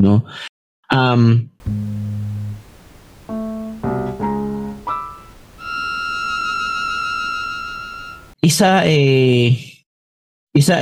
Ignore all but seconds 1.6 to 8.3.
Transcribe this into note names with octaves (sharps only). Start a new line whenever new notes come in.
G#2 D#3
A3
C2 B2
C#2 G#3 A#5
B5 D6 E6
E6 F6